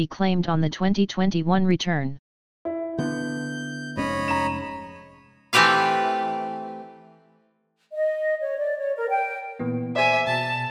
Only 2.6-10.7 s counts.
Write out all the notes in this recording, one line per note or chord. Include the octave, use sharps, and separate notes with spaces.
E4
D3 B3 G6
F1 G#2 C#4 C#5 D#5 B5
A#5 E7
E3 A3 C4 G4 B4 F5
D#5
C#5
D5
C#5
A#4
G5
A#2 E3 B3
G#4 C5 D5 E5 G#5
B2 A5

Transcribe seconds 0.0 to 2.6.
claimed on the 2021 return.